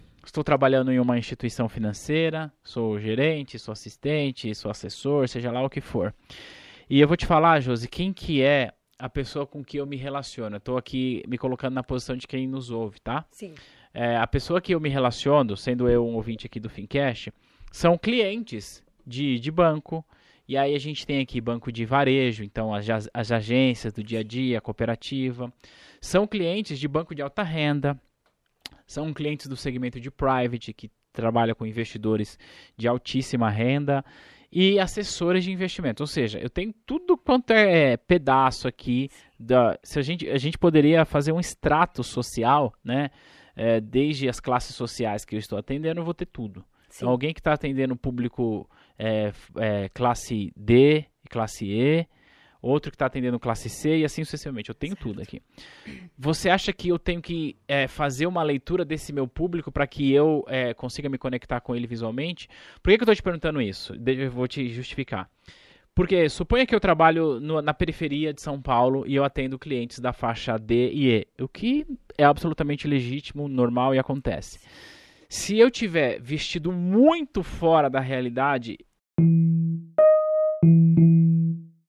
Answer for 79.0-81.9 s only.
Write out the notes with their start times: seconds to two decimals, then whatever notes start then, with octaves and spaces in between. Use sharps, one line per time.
79.18 E3
79.98 D#5
80.63 E3
80.97 E3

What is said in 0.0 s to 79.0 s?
estou trabalhando em uma instituição financeira, sou gerente, sou assistente, sou assessor, seja lá o que for. E eu vou te falar, Josi, quem que é a pessoa com que eu me relaciono? Estou aqui me colocando na posição de quem nos ouve, tá? Sim. É, a pessoa que eu me relaciono, sendo eu um ouvinte aqui do Fincast, são clientes de, de banco, e aí a gente tem aqui banco de varejo, então as, as agências do dia a dia, a cooperativa. São clientes de banco de alta renda, são clientes do segmento de private, que trabalha com investidores de altíssima renda. e assessores de investimento. Ou seja, eu tenho tudo quanto é pedaço aqui. Da, se a, gente, a gente poderia fazer um extrato social, né? É, desde as classes sociais que eu estou atendendo, eu vou ter tudo. Então, alguém que está atendendo público é, é, classe D e classe E, outro que está atendendo classe C e assim sucessivamente. Eu tenho certo. tudo aqui. Você acha que eu tenho que é, fazer uma leitura desse meu público para que eu é, consiga me conectar com ele visualmente? Por que, que eu estou te perguntando isso? Eu vou te justificar. Porque suponha que eu trabalho no, na periferia de São Paulo e eu atendo clientes da faixa D e E, o que é absolutamente legítimo, normal e acontece. Se eu tiver vestido muito fora da realidade,